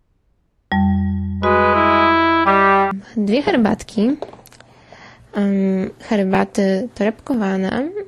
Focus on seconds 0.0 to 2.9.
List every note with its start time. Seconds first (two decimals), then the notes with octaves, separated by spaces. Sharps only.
0.72 F2 G3
1.43 G#3 F#4 B4
1.75 E4
2.47 G3 G4 D#5